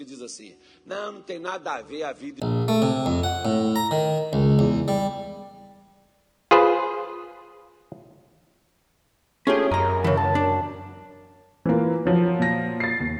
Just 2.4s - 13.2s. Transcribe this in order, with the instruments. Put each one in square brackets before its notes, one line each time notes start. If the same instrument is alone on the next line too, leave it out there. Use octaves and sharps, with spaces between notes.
[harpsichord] A#1
A3
C3
F2
F#5
A2
A#5
D#3
C#2
E2
G3
[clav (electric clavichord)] F4 G#4 B4 C5
[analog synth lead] A3 [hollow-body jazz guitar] C#4 F4 G4 [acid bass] G#4
[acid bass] F#2 [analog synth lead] A#4 [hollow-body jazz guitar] D#5 A#5
[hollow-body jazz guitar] C#3 E3
[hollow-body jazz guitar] C#2 [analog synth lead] A5
[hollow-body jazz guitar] D4
[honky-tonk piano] E3 A#3 [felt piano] F4 B4
[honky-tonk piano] F3 F#3
[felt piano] A#2 A#6
[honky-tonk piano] A6 C7
[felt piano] D#2